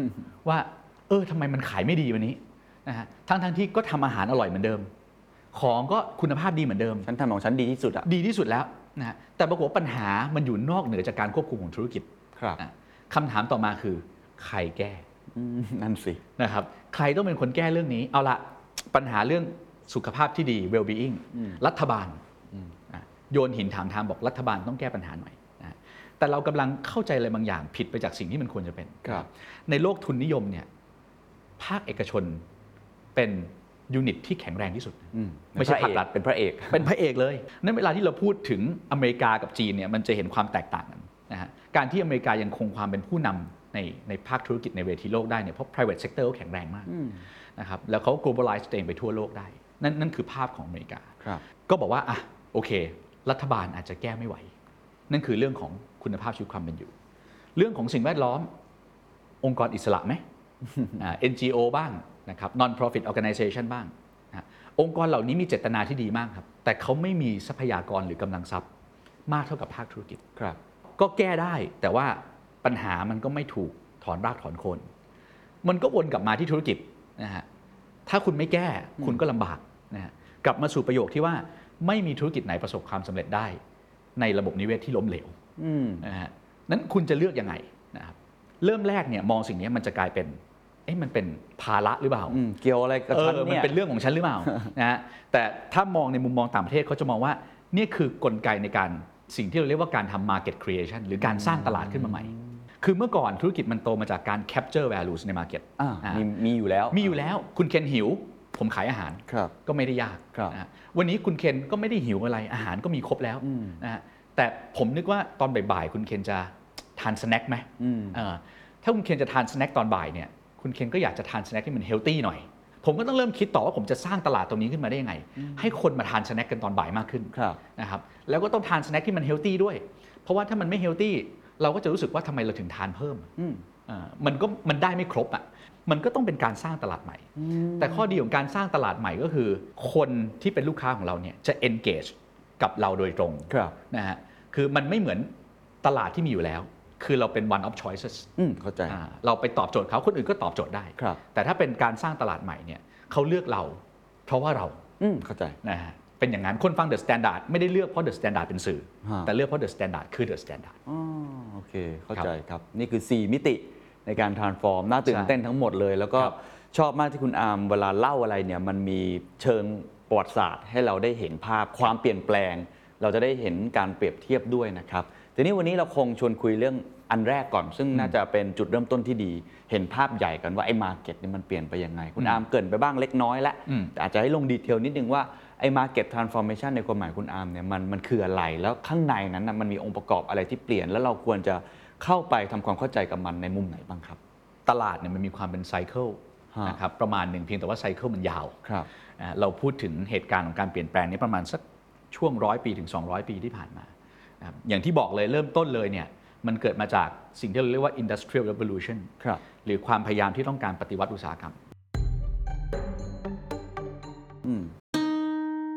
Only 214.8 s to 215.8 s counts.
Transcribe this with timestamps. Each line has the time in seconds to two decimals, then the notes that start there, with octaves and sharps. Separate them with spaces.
214.94 D#4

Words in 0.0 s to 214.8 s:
ว่าเออทำไมมันขายไม่ดีวันนี้นะฮะทั้งทั้งๆที่ก็ทำอาหารอร่อยเหมือนเดิมของก็คุณภาพดีเหมือนเดิมฉันทำของฉันดีที่สุดอะดีที่สุดแล้วนะฮะแต่ปรากฏว่าปัญหามันอยู่นอกเหนือจากการควบคุมของธุรกิจครับนะคำถามต่อมาคือใครแก้อืมนั่นสินะครับใครต้องเป็นคนแก้เรื่องนี้ เอาละปัญหาเรื่อง สุขภาพที่ดี well-being รัฐบาลอะโยนหินถามทางบอกรัฐบาลต้องแก้ปัญหาหน่อยนะแต่เรากำลังเข้าใจอะไรบางอย่างผิดไปจากสิ่งที่มันควรจะเป็นครับในโลกทุนนิยมเนี่ยภาคเอกชนเป็นยูนิตที่แข็งแรงที่สุดอืมไม่ใช่ภาครัฐเป็นพระเอก เป็นพระเอกเลย นั่นเวลาที่เราพูดถึงอเมริกากับจีนเนี่ยมันจะเห็นความแตกต่างกัน นะฮะการที่อเมริกายังคงความเป็นผู้นำในในภาคธุรกิจในเวทีโลกได้เนี่ยเพราะ private sector เขาแข็งแรงมาก นะครับแล้วเขา globalize ตัวเองไปทั่วโลกได้ นั่นนั่นคือภาพของอเมริกาครับก็บอกว่าอะโอเครัฐบาลอาจจะแก้ไม่ไหวนั่นคือเรื่องของคุณภาพชีวิตความเป็นอยู่เรื่องของสิ่งแวดล้อมองค์กรอิสระไหม อ่า NGO บ้าง นะครับ non-profit organization บ้าง นะองค์กรเหล่านี้มีเจตนาที่ดีมากครับ แต่เขาไม่มีทรัพยากรหรือกำลังทรัพย์มากเท่ากับภาคธุรกิจครับก็แก้ได้แต่ว่าปัญหามันก็ไม่ถูกถอนรากถอนโคนมันก็วนกลับมาที่ธุรกิจนะฮะถ้าคุณไม่แก้คุณก็ลำบากนะฮะกลับมาสู่ประโยคที่ว่าไม่มีธุรกิจไหนประสบความสำเร็จได้ในระบบนิเวศที่ล้มเหลวอืมนะฮะนั้นคุณจะเลือกยังไงนะครับเริ่มแรกเนี่ยมองสิ่งนี้มันจะกลายเป็นเอ๊ะมันเป็นภาระหรือเปล่าอืมเกี่ยวอะไรกับเอฉันอมันเนี่ยเป็นเรื่องของฉันหรือเปล่านะฮะแต่ถ้ามองในมุมมองต่างประเทศเขาจะมองว่าเนี่ยคือกลไกในการ สิ่งที่เราเรียกว่าการทำ market creation หรือการสร้างตลาดขึ้นมาใหม่ คือเมื่อก่อนธุรกิจมันโตมาจากการ capture values ใน market อ่าอ่ามีมีอยู่แล้ว มีอยู่แล้ว คุณเคนหิว ผมขายอาหารครับก็ไม่ได้ยากครับนะฮะวันนี้คุณเคนก็ไม่ได้หิวอะไร อาหารก็มีครบแล้วนะฮะแต่ผมนึกว่าตอนบ่ายๆ คุณเคนจะ ทาน snack ไหมอืมเออ ถ้าคุณเคนจะทาน snack ตอนบ่ายเนี่ย คุณเคนก็อยากจะทาน snack ที่มัน healthy หน่อย ผมก็ต้องเริ่มคิดต่อว่าผมจะสร้างตลาดตรงนี้ขึ้นมาได้ยังไง ให้คนมาทาน snack กันตอนบ่ายมากขึ้นครับนะครับ แล้วก็ต้องทาน snack ที่มัน healthy ด้วย เพราะว่าถ้ามันไม่ healthy เราก็จะรู้สึกว่าทำไมเราถึงทานเพิ่มอืมเอ่อมันก็มันได้ไม่ครบอะมันก็ต้องเป็นการสร้างตลาดใหม่แต่ข้อดีของการสร้างตลาดใหม่ก็คือคน ที่เป็นลูกค้าของเราเนี่ยจะ engage กับเราโดยตรงครับนะฮะคือมันไม่เหมือนตลาดที่มีอยู่แล้ว คือเราเป็น one of choices อืมเข้าใจ อ่าเราไปตอบโจทย์เขาคนอื่นก็ตอบโจทย์ได้ ครับ แต่ถ้าเป็นการสร้างตลาดใหม่เนี่ย เขาเลือกเราเพราะว่าเรา อืมเข้าใจ นะฮะเป็นอย่างนั้น คนฟัง The Standard ไม่ได้เลือกเพราะ The Standard เป็นสื่อ ฮะ แต่เลือกเพราะ The Standard คือ The Standard อ๋อ โอเค เข้าใจครับ นี่คือ 4 มิติ ในการ transform น่าตื่นใช่เต้นทั้งหมดเลย แล้วก็ครับ ชอบมากที่คุณอาร์มเวลาเล่าอะไรเนี่ย มันมีเชิงประวัติศาสตร์ ให้เราได้เห็นภาพความเปลี่ยนแปลงเราจะได้เห็นการเปรียบเทียบด้วยนะครับทีนี้วันนี้เราคงชวนคุยเรื่องอันแรกก่อน ซึ่งน่าจะเป็นจุดเริ่มต้นที่ดี เห็นภาพใหญ่กันว่าไอ้ market นี่มันเปลี่ยนไปยังไง คุณอาร์มเกริ่นไปบ้างเล็กน้อยแล้วอืมแต่อาจจะให้ลง detail นิดนึงว่า ไอ้ market transformation ในความหมายคุณอาร์มเนี่ยมันมันคืออะไร แล้วข้างในนั้นนะมันมีองค์ประกอบอะไรที่เปลี่ยน แล้วเราควรจะ เข้าไปทำความเข้าใจกับมันในมุมไหนบ้างครับตลาดเนี่ยมันมีความเป็นไซเคิลฮะนะครับประมาณหนึ่งเพียงแต่ว่าไซเคิลมันยาวครับอ่าเราพูดถึงเหตุการณ์ของการเปลี่ยนแปลงนี้ประมาณสัก ช่วงร้อยปีถึง 200 ปีที่ผ่านมานะครับ อย่างที่บอกเลยเริ่มต้นเลยเนี่ยมันเกิดมาจาก สิ่งที่เราเรียกว่า industrial revolution ครับหรือความพยายามที่ต้องการปฏิวัติอุตสาหกรรม อืม